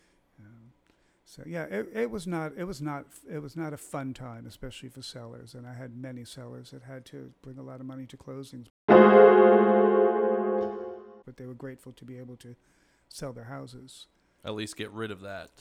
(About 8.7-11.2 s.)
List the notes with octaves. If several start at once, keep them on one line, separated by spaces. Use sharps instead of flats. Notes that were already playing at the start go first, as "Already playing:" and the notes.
G#3 A3 F4 F#4 G#4 C5